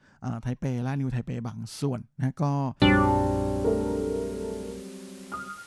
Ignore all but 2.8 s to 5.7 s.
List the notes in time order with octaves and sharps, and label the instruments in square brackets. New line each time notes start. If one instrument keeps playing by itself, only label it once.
[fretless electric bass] A#1 F#2 [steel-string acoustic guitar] F#3 G3 C4 [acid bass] D4
[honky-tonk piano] A3 A4 A#4
D#6 F6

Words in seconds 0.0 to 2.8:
ไทเปและนิวไทเปบางส่วนนะก็